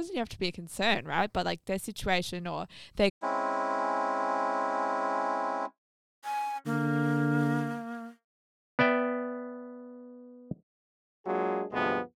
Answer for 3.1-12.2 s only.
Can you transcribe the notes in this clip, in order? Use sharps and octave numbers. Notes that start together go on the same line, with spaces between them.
G#3 C4 C#4 E4
G#5
D3 A#3
B3 D5 E5 G5
F#3 G#3 A#3 D4 F4 G#4
D2 G2 C3 F3 G#3 B3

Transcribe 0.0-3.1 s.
doesn't have to be a concern, right? But like their situation or their